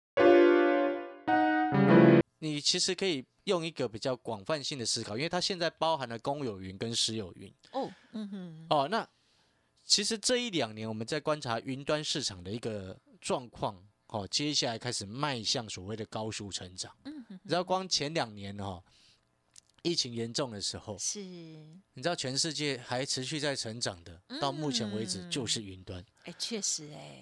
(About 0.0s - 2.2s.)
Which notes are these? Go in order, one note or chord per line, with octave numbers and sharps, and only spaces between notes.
D4 F4 G4 B4 C#5
D#4 F#5
C#3 G3
C#3 F3 G3 A3 E4 B4